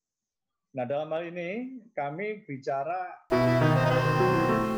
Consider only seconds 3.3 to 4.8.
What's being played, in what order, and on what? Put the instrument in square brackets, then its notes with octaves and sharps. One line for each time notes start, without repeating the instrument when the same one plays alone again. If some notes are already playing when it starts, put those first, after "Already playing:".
[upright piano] B2 [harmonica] E4
[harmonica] E4
[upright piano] D#3 [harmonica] D#4
[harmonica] C4
D#4
C4
[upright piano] D#3
F#3
E3
A3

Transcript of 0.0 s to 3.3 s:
Nah, dalam hal ini kami bicara